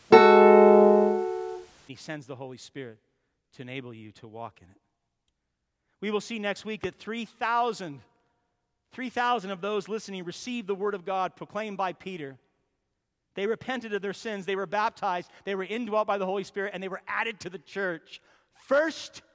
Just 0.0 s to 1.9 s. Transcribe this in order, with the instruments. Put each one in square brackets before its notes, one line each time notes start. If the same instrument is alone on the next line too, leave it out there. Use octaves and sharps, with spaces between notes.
[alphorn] G#3 [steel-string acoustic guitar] F#4 A4